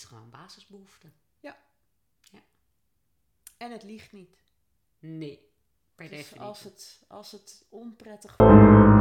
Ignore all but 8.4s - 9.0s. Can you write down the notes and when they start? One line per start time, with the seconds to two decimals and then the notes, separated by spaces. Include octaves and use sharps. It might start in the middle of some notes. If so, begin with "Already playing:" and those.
Already playing: A1 A4 C5
8.49 G#2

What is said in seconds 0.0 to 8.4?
gewoon basisbehoefte. En het liegt niet. Nee, per Dus definitie. als het, als het onprettig